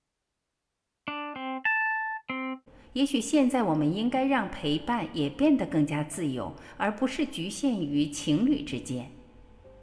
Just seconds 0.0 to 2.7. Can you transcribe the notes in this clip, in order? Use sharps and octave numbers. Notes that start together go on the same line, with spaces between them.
D4
C4
A5
C4